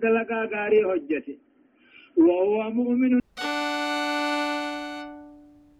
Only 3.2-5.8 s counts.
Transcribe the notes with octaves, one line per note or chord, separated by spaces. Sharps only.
D4 F#5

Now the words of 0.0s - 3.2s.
دلقا غاري حجته وهو مؤمن